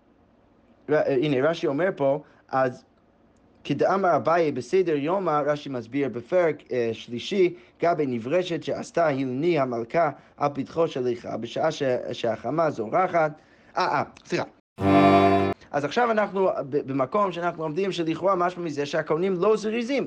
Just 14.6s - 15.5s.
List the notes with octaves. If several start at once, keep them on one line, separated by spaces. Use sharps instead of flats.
G2 D3 F4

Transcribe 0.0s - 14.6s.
הנה רש"י אומר פה, אז כדאמר אביי בסדר יומא, רש"י מסביר בפרק אה, שלישי, גבי נברשת שעשתה הילני המלכה על פתחו של איכה, בשעה ש, שהחמה זורחת. אה, אה, סליחה.